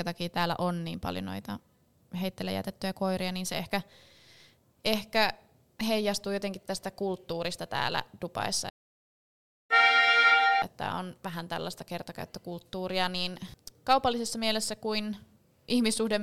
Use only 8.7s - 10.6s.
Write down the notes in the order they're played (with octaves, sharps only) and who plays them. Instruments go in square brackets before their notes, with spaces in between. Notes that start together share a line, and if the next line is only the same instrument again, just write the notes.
[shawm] A#4 [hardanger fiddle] F5 G5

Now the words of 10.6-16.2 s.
että on vähän tällaista kertakäyttökulttuuria niin kaupallisessa mielessä kuin ihmissuhden